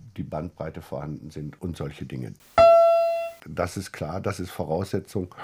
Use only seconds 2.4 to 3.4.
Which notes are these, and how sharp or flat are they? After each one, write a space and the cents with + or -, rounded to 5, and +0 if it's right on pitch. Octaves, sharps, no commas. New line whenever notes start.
E5 +30